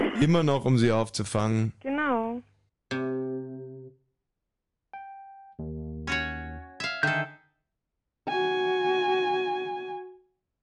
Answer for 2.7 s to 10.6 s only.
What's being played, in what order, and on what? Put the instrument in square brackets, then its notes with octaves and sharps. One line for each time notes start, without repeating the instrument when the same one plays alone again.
[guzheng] C3
[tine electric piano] G5
D#2
[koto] C#4 F#4 C#5
[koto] E5 F5 [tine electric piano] G#6
[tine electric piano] D3 [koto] D#3 A4 [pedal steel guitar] G#4 E5 G6
[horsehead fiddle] F#4 G#5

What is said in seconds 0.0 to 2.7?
Immer noch, um sie aufzufangen. Genau.